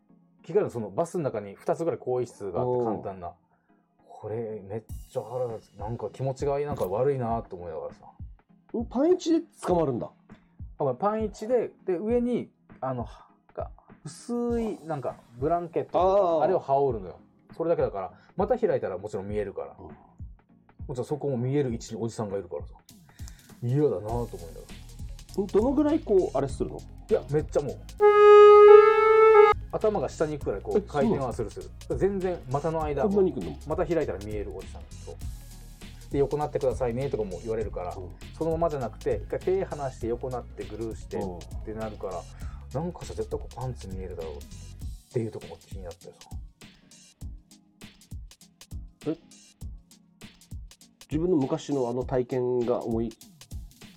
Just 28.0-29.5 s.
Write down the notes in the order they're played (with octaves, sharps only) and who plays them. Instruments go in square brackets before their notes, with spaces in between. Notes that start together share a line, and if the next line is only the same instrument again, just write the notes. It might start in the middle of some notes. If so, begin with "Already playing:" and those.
[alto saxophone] G#4
A4
G#4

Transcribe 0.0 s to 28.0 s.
着替えるのそのバスの中に2つぐらい更衣室があって簡単な。これめっちゃ腹立つ。なんか気持ちがいいなんか悪いなと思いながらさ。のパンイチで捕まるんだ。パン一で、で、上に、あの、薄い、なんか、ブランケットあれを羽織るのよ。それだけだから、また開いたらもちろん見えるから。うんもちろんそこも見える位置におじさんがいるからさ。嫌だなと思いながら。んどのぐらいこう、あれするの？いや、めっちゃもう、